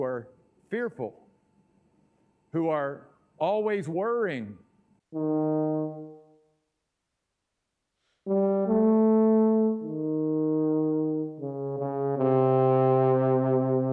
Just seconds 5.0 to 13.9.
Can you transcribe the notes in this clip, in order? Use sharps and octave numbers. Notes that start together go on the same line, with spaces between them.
D#3
G3
A3
D#3
C#3
C#3
C3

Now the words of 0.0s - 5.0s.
are fearful, who are always worrying